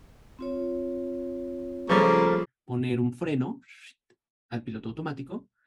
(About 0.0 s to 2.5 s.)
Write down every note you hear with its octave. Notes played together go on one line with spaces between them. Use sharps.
C4 F4 C#5
C#3 F3 G3 A3 A#3